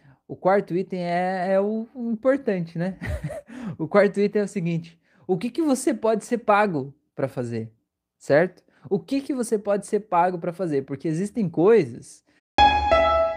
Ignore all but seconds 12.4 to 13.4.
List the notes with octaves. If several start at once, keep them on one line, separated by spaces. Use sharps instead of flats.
G#5
E5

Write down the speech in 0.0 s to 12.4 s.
o quarto item é, é o, o importante, né? o quarto item é o seguinte: o que, que você pode ser pago para fazer, certo? O que, que você pode ser pago para fazer? Porque existem coisas